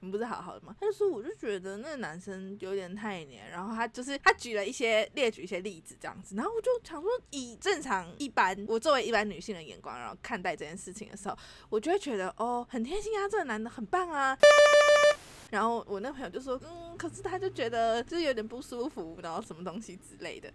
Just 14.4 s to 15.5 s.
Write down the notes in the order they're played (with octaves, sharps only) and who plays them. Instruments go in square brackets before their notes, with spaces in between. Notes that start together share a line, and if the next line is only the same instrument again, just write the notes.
[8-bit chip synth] D5